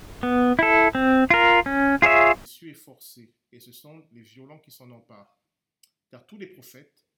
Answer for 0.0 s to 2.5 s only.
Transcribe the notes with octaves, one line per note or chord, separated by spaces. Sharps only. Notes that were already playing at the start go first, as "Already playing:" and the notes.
B3
E4 A4
C4
F4 A#4
C#4
F4 G#4 C#5 E5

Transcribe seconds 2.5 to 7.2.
cieux est forcé, et ce sont les violents qui s'en emparent. Car tous les prophètes